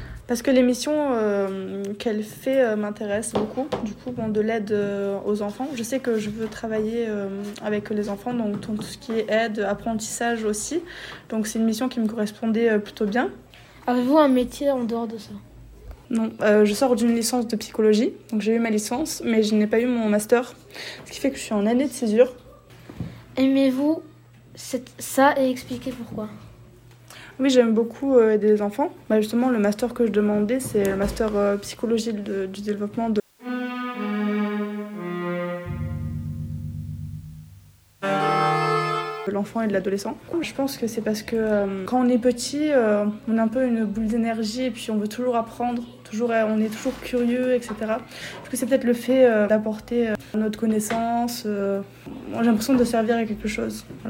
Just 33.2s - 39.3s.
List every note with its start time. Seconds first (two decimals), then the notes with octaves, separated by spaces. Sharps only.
33.44 B3
33.97 G#3
34.95 F3
35.66 G1 D#2
38.03 D3 D#3 G3
38.20 F4 G#4 A4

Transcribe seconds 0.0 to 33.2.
parce que l'émission euh, qu'elle fait euh, m'intéresse beaucoup. Du coup, bon, de l'aide aux enfants. Je sais que je veux travailler avec les enfants, donc tout ce qui est aide, apprentissage aussi. Donc c'est une mission qui me correspondait plutôt bien. Avez-vous un métier en dehors de ça? Non, euh, je sors d'une licence de psychologie, donc j'ai eu ma licence, mais je n'ai pas eu mon master, ce qui fait que je suis en année de césure. Aimez-vous ça et expliquez pourquoi? Oui, j'aime beaucoup euh, les enfants. Bah, justement, le master que je demandais, c'est le master euh, psychologie du développement de